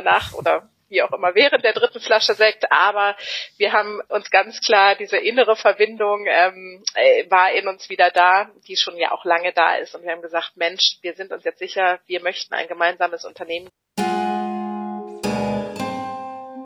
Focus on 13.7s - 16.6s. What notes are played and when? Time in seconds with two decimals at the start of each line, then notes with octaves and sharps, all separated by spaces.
13.98 G#3 F4 G#4 F#5
15.23 D2 B2 G#3 D4 A#4
15.76 C4 A5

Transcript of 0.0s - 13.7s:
nach oder wie auch immer, während der dritten Flasche Sekt, aber wir haben uns ganz klar, diese innere Verbindung ähm, äh, war in uns wieder da, die schon ja auch lange da ist. Und wir haben gesagt, Mensch, wir sind uns jetzt sicher, wir möchten ein gemeinsames Unternehmen